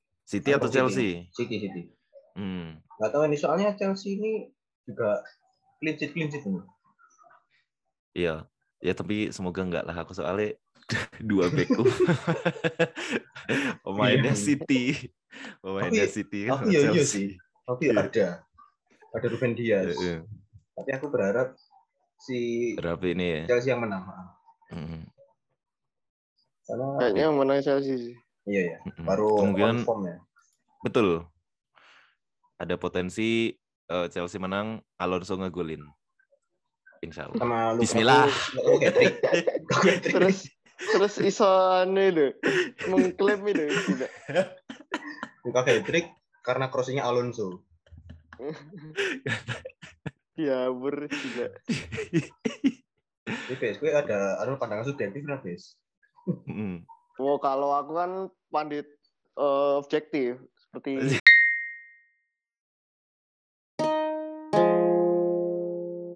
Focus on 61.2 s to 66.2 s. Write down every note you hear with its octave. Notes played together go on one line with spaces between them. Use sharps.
A#6 C7
D#4 D#5
F3 G#3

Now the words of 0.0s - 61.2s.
City atau City. Chelsea? City City. Hmm. Gak tahu ini soalnya Chelsea ini juga clean sheet clean sheet ini. Iya, ya tapi semoga enggak lah aku soalnya dua backku pemainnya Iya. City, pemainnya Tapi- City tapi iya, iya Chelsea. sih. Tapi Iya. ada ada Ruben Dias. Heeh. Tapi aku berharap si Berapa ini ya? Chelsea yang menang. Mm, Karena Kayaknya yang menang Chelsea sih. Iya ya, mm. baru kemungkinan confirm ya. betul. Ada potensi eh, Chelsea menang, Alonso ngegolin. Insya Allah. Sama Lukaku. Bismillah. Terus terus iso anu itu mengklaim itu tidak. Lukaku hat-trick karena crossingnya Alonso. Ya ber juga. Ini guys, gue ada ada pandangan subjektif lah. Mm. Oh kalau aku kan pandit eh, objektif seperti